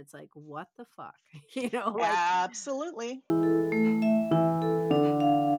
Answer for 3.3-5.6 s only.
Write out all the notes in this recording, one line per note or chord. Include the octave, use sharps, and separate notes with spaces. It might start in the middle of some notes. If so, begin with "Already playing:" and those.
Already playing: E3 G#3 E4
A4
A3
E5
E3 E4
A4
D3 D4
F5